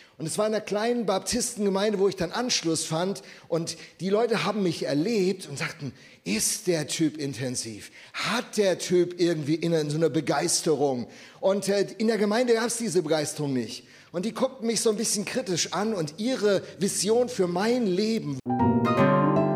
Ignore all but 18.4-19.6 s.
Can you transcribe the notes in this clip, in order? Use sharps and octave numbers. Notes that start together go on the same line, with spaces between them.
B2 G5
A1 B2 A#3 A#5
F4 D#5 D#6
D3 G3 C4 C#5
D4 D#4
E5